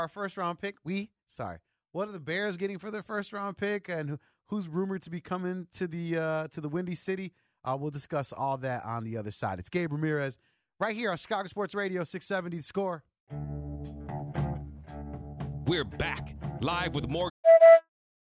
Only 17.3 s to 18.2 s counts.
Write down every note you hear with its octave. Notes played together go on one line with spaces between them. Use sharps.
E5
E5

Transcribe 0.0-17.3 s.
our first round pick? We sorry. What are the Bears getting for their first round pick? And who's rumored to be coming to the uh, to the Windy City? we'll discuss all that on the other side. It's Gabe Ramirez right here on Chicago Sports Radio 670 Score. We're back live with more